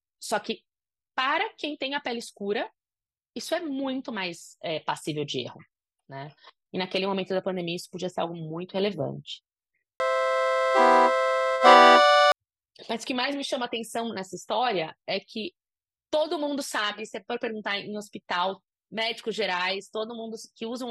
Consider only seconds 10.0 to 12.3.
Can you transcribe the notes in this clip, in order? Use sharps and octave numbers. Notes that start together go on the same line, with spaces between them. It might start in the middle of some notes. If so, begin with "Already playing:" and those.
Already playing: C5 E5
B3 E4 G4
B3 E4 G4 D5 F#5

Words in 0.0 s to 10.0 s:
só que para quem tem a pele escura, isso é muito mais é, passível de erro, né? E naquele momento da pandemia, isso podia ser algo muito relevante.